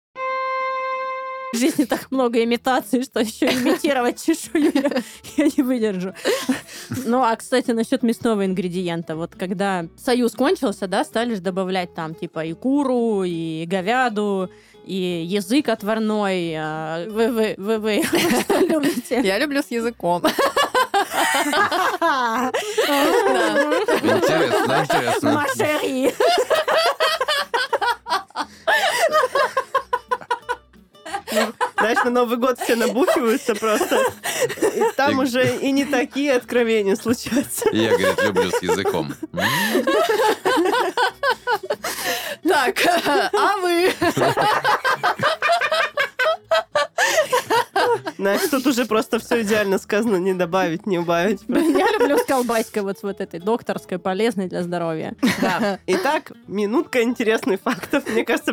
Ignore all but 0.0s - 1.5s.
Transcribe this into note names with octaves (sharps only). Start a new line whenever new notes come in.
C5